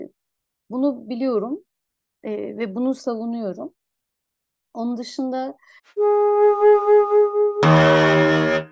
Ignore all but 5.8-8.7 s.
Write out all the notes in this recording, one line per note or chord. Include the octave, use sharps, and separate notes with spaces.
G#4
D#2